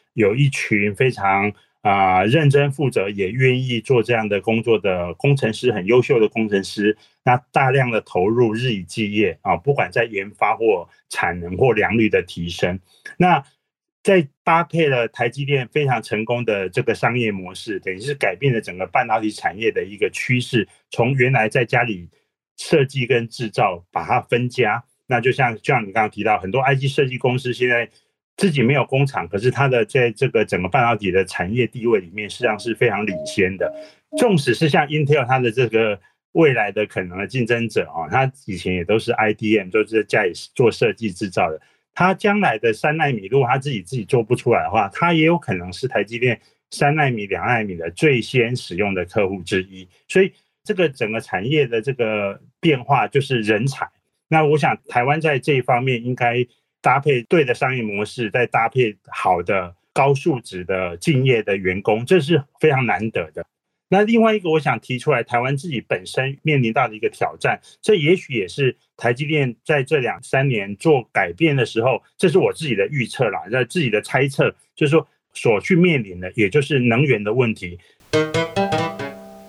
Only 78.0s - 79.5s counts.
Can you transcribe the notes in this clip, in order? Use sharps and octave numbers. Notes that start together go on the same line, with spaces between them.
D#3
E3
G3
D#3
E3
C#3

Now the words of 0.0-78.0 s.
有一群非常啊、呃、认真负责，也愿意做这样的工作的工程师，很优秀的工程师，那大量的投入，日以继夜啊，不管在研发或产能或良率的提升，那在搭配了台积电非常成功的这个商业模式，等于是改变了整个半导体产业的一个趋势，从原来在家里设计跟制造，把它分家。那就像就像你刚刚提到，很多 IC 设计公司现在 自己没有工厂，可是它的在这个整个半导体的产业地位里面，实际上是非常领先的。纵使是像 Intel 它的这个 未来的可能的竞争者啊，它以前也都是 IDM，都是在做设计制造的。它将来的三奈米，如果它自己自己做不出来的话，它也有可能是台积电三奈米、两奈米的最先使用的客户之一。所以，这个整个产业的这个变化就是人才。那我想，台湾在这一方面应该搭配对的商业模式，再搭配好的高素质的敬业的员工，这是非常难得的。那另外一个，我想提出来，台湾自己本身面临到的一个挑战，这也许也是台积电在这两三年做改变的时候，这是我自己的预测啦，在自己的猜测，就是说所去面临的，也就是能源的问题。